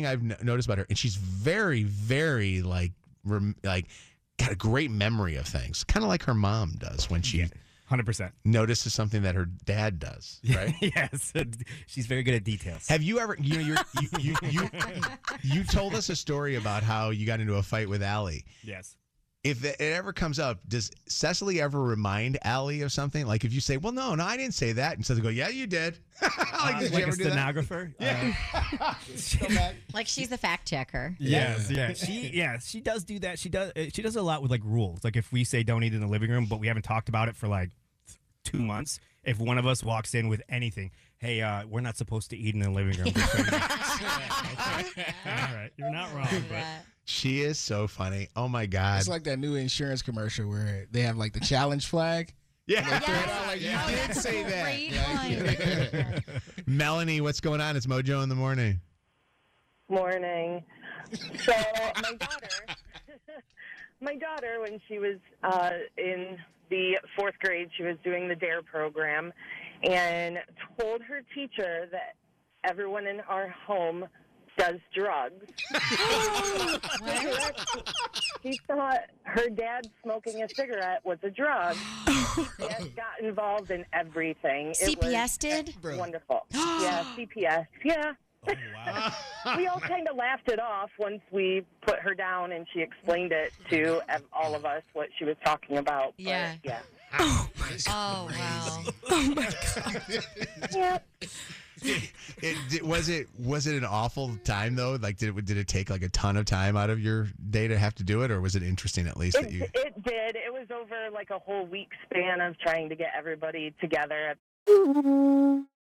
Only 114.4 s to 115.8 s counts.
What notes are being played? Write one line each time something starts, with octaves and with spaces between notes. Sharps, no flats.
G#4
G4
C#4
D4
C#4